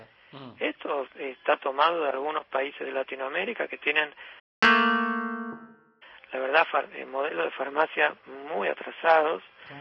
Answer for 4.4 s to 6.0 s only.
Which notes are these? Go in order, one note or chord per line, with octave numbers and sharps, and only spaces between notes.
A3 A#3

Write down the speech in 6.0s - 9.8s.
la verdad, eh, modelos de farmacia muy atrasados,